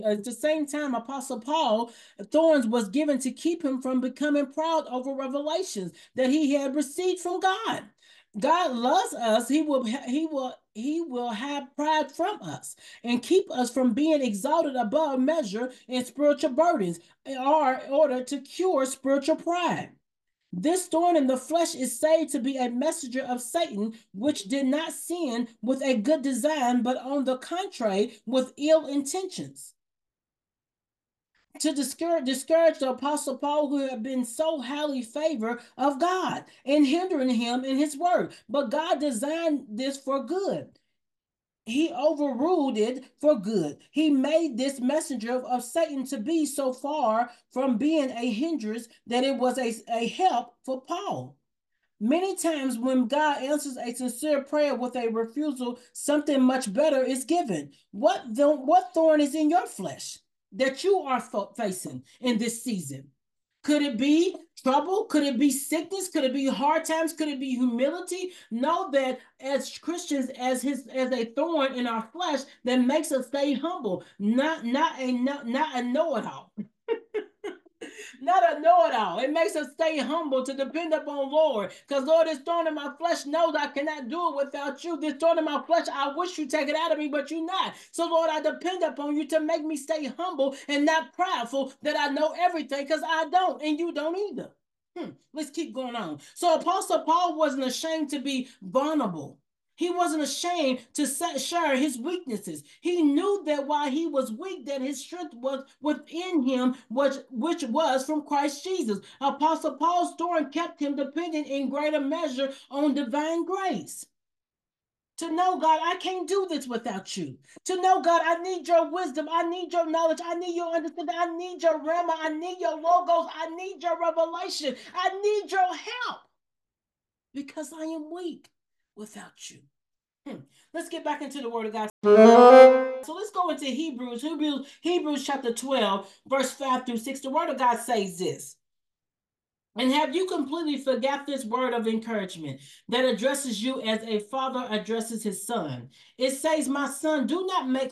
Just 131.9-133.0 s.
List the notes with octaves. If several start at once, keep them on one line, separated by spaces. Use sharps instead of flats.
G#3
A3
A#3
B3
C4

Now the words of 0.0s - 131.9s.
at the same time, Apostle Paul, thorns was given to keep him from becoming proud over revelations that he had received from God. God loves us. He will he will he will have pride from us and keep us from being exalted above measure in spiritual burdens in order to cure spiritual pride. This thorn in the flesh is said to be a messenger of Satan, which did not sin with a good design, but on the contrary, with ill intentions. To discourage, discourage the Apostle Paul, who had been so highly favored of God and hindering him in his word. But God designed this for good he overruled it for good. He made this messenger of, Satan to be so far from being a hindrance that it was a, a help for Paul. Many times, when God answers a sincere prayer with a refusal, something much better is given. What, the, what thorn is in your flesh that you are facing in this season? Could it be trouble? Could it be sickness? Could it be hard times? Could it be humility? Know that as Christians, as his as a thorn in our flesh that makes us stay humble, not not a not, not a know-it-all. not a know-it-all. It makes us stay humble to depend upon Lord. Because Lord, this thorn in my flesh knows I cannot do it without you. This thorn in my flesh, I wish you take it out of me, but you're not. So Lord, I depend upon you to make me stay humble and not prideful that I know everything because I don't and you don't either. Hmm. Let's keep going on. So Apostle Paul wasn't ashamed to be vulnerable. He wasn't ashamed to share his weaknesses. He knew that while he was weak, that his strength was within him, which, which was from Christ Jesus. Apostle Paul's story kept him dependent in greater measure on divine grace. To know, God, I can't do this without you. To know, God, I need your wisdom. I need your knowledge. I need your understanding. I need your rhema. I need your logos. I need your revelation. I need your help because I am weak without you. Let's get back into the word of God.